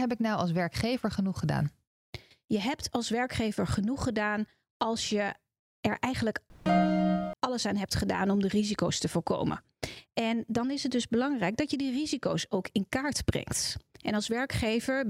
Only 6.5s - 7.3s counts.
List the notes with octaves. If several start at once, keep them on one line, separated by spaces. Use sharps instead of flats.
F#3 D#4 F5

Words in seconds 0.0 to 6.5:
heb ik nou als werkgever genoeg gedaan? Je hebt als werkgever genoeg gedaan als je er eigenlijk